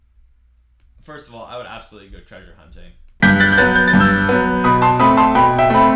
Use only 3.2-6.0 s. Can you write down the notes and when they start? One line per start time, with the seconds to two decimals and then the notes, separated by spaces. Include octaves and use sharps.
3.22 G2 G6 B6
3.40 F#6 A6
3.52 G6
3.58 F#3 B3 F#6 A6
3.76 G6
3.88 A6
3.93 G2
4.00 E6 G6
4.29 F#3 B3
4.64 B2 B5 D#6
4.82 A5 C6
4.99 A3 C4 B5 D#6
5.17 A5 C6
5.35 B2 G5 B5
5.58 E5 G5
5.70 A3 C4 B5